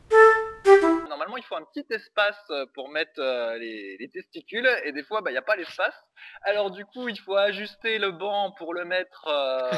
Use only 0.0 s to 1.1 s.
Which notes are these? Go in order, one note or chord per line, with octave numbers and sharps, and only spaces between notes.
A4
G4
E4